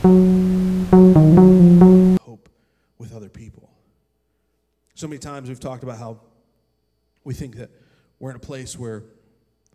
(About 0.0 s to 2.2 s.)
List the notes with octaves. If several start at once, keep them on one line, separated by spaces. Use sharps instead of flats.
F#3
F#3
D#3
F3
F#3
F3
F#3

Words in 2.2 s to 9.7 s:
hope with other people. So many times we've talked about how we think that we're in a place where